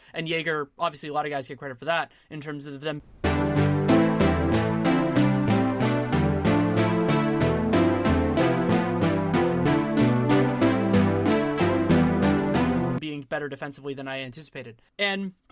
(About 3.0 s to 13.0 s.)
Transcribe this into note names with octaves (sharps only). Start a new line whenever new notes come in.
E2 D3 G3 D4
G2 D3 G3
A2 E3 A3 C4 E4
E2 D3 G3 C4 E4
A2 E3 A3
D3 F3 C4 E4
C3 G3 D4
A2 G3 C4
B2 A3 D4
E2 D3 G3
A2 F3 A3 D4
A2 F3 A3 E4
D3 A3 E4
E2 B2 A3
G2 F3 C4 E4
E2 D3 A3 C4
C3 F3 B3 E4
A2 F3 B3
G2 E3 G3
F2 C3 F3 B3
D3 A3 E4
B2 A3 D4
C3 G3 B3 D4
A2 G3 C4 E4
G2 E3 G3 B3
D3 A3 E4
G2 F3 C4 E4
F2 E3 G3 B3
E2 D3 G3 D4
E2 C3 F3 B3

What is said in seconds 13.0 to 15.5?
being better defensively than I anticipated. And